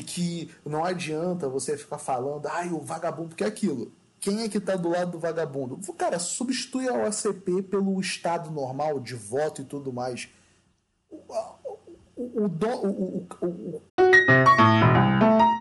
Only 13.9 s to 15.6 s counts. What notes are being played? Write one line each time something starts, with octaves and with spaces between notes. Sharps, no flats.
F#4
A#6
C3
C#6
A2
E1
C2
A3
A#5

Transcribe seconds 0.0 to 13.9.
que não adianta você ficar falando, ai, o vagabundo, porque é aquilo. Quem é que está do lado do vagabundo? Cara, substitui a OCP pelo Estado normal, de voto e tudo mais. O, o, o, o,